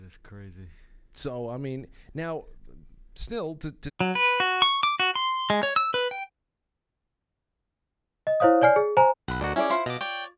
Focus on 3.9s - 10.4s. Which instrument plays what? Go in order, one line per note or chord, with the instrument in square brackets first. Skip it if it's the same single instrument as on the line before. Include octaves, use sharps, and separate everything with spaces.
[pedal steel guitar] F#3
B4
F#4
C#6
D6
F#4
C6
G#3
C#5
E6
B4
G5
[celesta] D#5
E4 C5 C#5 F5 D#6
C#5 D5 G#5 F6 C7
G#4
C5 G#5 A#5
[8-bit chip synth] B1 [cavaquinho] F#5 B5
[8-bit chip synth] D2 F#4 [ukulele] D4 A#4 [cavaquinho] D#5
[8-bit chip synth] C#4 [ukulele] E4 G#4 D5
[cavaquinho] E4 C5 [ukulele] F4
[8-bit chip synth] B2 D6 [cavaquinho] D#5
[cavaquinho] C#5 D5 [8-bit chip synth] G5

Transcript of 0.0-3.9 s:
is crazy. So I mean, now still to, to